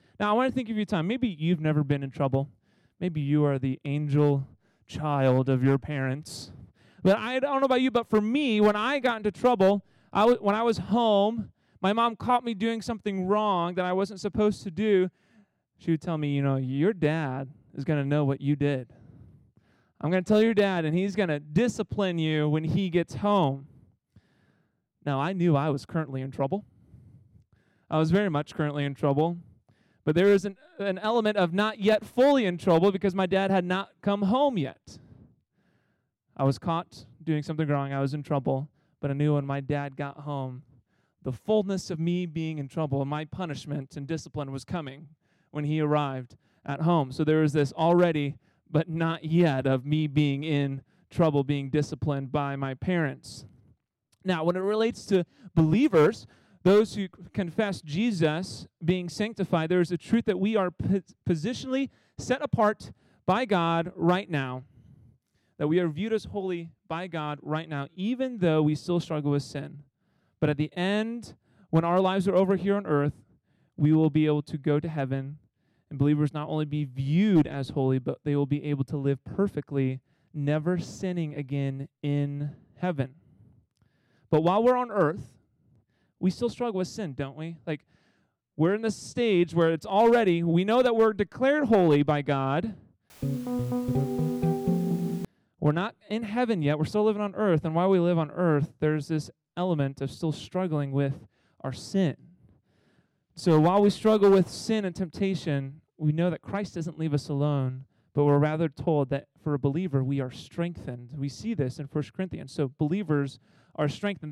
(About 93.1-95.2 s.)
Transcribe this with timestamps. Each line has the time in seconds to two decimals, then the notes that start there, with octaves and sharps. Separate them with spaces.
93.22 C#3 B3
93.47 B3
93.59 B2
93.72 B3
93.88 C3
93.95 C#3 G4
94.18 D#3 B3
94.42 E3 G4
94.66 F3 A3
94.90 E3